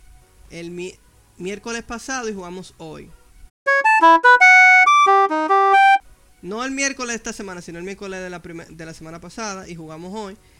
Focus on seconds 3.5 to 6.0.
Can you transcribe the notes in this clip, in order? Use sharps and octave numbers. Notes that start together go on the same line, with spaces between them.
C#5
A5
E4
B4
F#5
D6
G4
D#4
G4
G5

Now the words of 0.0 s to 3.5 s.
el mi- miércoles pasado y jugamos hoy.